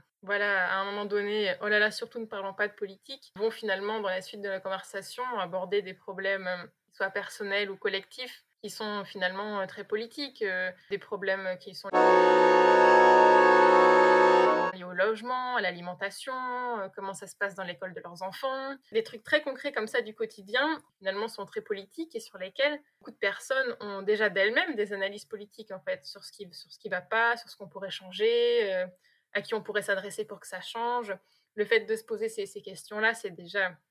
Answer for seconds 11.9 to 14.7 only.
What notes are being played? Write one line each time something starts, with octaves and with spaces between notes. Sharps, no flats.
F3 B3 D#4 F#4 A4 C#5